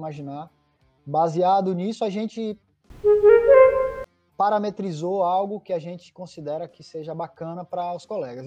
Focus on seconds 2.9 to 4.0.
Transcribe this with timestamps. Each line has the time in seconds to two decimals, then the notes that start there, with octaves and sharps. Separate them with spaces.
3.04 G#4
3.22 G#4
3.29 A#4
3.47 C#5
3.54 C5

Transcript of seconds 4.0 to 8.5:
parametrizou algo que a gente considera que seja bacana para os colegas.